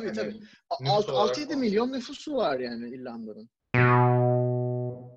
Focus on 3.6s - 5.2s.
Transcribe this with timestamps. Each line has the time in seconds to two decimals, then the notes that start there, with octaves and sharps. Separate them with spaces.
3.74 B2